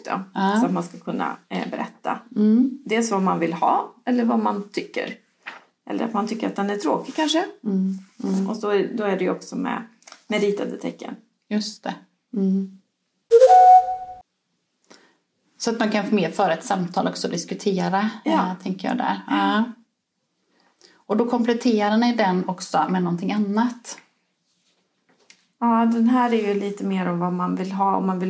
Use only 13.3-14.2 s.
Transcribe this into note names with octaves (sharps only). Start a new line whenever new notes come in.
A#4
C5
F#5